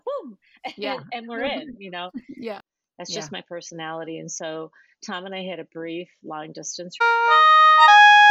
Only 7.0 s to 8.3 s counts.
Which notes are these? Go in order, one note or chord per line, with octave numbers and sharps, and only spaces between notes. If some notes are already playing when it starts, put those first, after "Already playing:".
Already playing: A#4
D#5
A#5
G#5